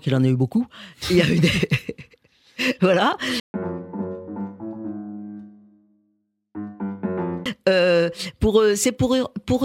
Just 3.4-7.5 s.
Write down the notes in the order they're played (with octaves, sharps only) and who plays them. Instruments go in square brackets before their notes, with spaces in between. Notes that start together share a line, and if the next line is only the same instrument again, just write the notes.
[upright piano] F#2
F2
G2
F#2
G#2
G2
A2
A2
G#2
G#2
G2
F#2
F2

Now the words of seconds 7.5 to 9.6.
Euh, pour c'est pour pour